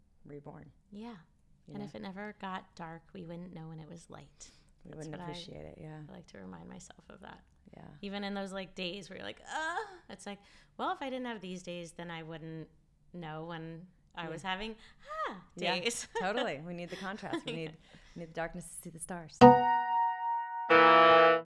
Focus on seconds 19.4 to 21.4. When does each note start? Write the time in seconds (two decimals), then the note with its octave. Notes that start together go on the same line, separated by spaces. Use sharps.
19.41 B3 F#5 A#5
20.69 A#2 E3